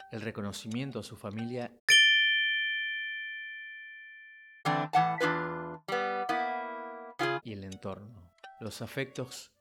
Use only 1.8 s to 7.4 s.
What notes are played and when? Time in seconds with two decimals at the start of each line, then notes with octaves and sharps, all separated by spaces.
1.89 A6 D7 G7
4.65 D3 E3 A3 C4 D4
4.93 A2 E3 F#5 A5
5.20 E2 D4 F4 B4
5.88 G3 B3
6.29 A#3 B3 E4
7.19 C#3 F4 G4 G#4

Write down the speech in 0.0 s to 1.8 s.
el reconocimiento a su familia